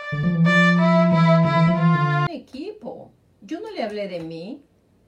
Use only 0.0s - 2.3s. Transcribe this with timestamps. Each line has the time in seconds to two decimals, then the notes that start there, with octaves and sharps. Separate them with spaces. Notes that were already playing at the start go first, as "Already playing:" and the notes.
Already playing: D5
0.12 D3
0.23 F3
0.34 E3
0.45 F3 D5
0.79 E4
1.11 E3 E4
1.44 D3 E4
1.56 E3
1.67 F3
1.78 E3 F4
1.95 D3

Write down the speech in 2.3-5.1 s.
equipo. Yo no le hablé de mí,